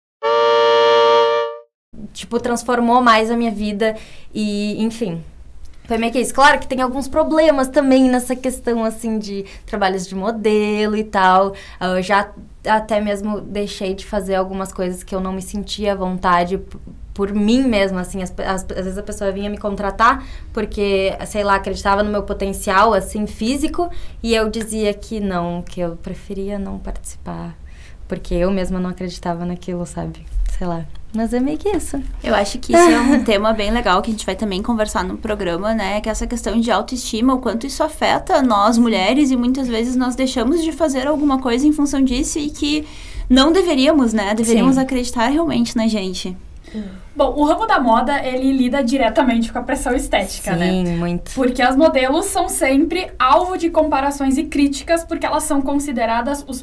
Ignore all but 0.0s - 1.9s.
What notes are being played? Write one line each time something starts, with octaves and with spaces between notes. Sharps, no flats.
A#4 D5